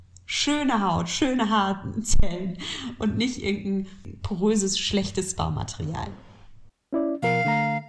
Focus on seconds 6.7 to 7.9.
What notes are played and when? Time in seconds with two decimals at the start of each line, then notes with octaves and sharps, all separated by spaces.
6.93 C#4 E4 D5
7.23 B2 F3 A#4 F5
7.45 D3 A3 A#5